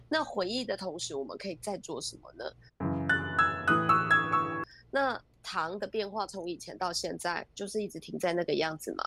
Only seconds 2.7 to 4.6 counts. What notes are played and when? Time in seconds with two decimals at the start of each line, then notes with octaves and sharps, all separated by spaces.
2.80 F#2 C#3 E3
3.09 F#6 A6
3.39 E6 G#6
3.67 A2 E3 D#6 F#6
3.89 C#6 E6
4.11 E6 G#6
4.32 C#6 E6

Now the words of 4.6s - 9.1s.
那糖的变化从以前到现在，就是一直停在那个样子嘛？